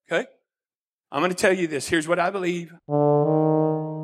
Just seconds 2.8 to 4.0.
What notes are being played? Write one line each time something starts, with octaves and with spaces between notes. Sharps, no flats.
D3
D#3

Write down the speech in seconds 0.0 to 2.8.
Okay, I'm going to tell you this. Here's what I believe.